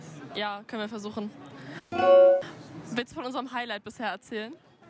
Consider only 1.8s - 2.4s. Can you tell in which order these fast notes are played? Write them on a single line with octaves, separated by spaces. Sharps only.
F4 F#4 F#5 C#5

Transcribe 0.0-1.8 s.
Ja, können wir versuchen.